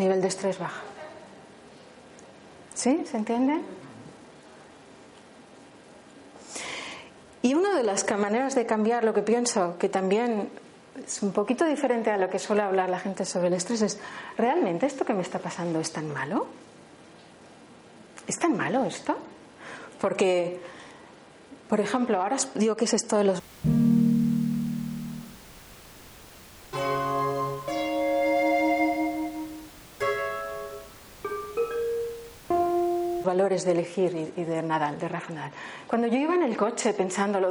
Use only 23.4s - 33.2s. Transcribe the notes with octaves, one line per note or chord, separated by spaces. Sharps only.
D#3 G3 A#3
C#3 F#4 G#4 C6
D#4 C#5 F5
G#4 C#5 E5
G#4
A#4
D5
F4